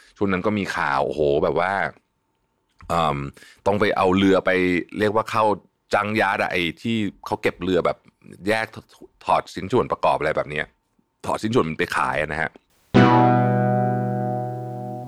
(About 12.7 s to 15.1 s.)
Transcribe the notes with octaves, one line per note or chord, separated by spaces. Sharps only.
B2 G3 B3 E4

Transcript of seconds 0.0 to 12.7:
ช่วงนั้นก็มีข่าวโอ้โหแบบว่าต้องไปเอาเรือไปเรียกว่าเข้าจังยาดไอที่เขาเก็บเรือแบบแยกถอดสินส่วนประกอบอะไรแบบนี้ถอดสินส่วนมันไปขายนะฮะ